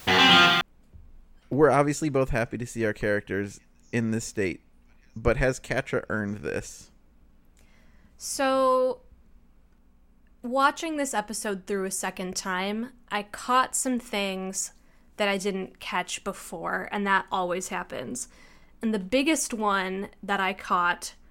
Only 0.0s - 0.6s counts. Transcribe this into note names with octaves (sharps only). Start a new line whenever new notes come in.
F#2
C4
F3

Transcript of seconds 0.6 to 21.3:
we're obviously both happy to see our characters in this state, but has Catra earned this? So, watching this episode through a second time, I caught some things that I didn't catch before, and that always happens. And the biggest one that I caught